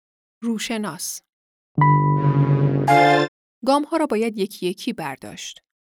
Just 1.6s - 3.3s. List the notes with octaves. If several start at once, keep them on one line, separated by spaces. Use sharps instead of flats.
G1 D3 B5
C#3
D3 F4 C5 F5 G#5 A6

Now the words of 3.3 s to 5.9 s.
گام ها را باید یکی یکی برداشت.